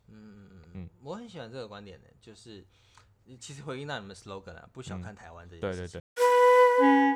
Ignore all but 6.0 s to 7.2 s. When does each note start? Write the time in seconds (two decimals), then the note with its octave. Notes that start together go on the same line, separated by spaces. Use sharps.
6.19 B4
6.81 C#4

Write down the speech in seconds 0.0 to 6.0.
嗯嗯嗯嗯我很喜欢这个观点的，就是 其实回应到你们 slogan 啊，不小看台湾这件对对事情。